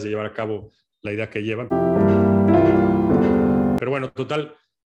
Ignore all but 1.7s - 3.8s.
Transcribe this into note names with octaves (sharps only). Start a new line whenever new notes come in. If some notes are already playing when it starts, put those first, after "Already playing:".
Already playing: F2 C3 F3 E4 G4
G2 E3 G3 A#3
E4
C2 C3 E3 G3 A#3 F4
E2 D3 G3 C4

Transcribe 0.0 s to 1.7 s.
de llevar a cabo la idea que llevan.